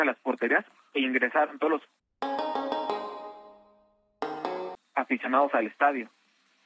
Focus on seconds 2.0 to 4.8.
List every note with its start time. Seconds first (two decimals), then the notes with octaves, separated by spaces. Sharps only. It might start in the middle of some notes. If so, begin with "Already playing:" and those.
2.22 C#4
2.39 D#4
2.55 C#4
2.72 D#4
2.90 G#3
4.22 D#3
4.45 F#3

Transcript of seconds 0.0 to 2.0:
de las porterías e ingresaron todos los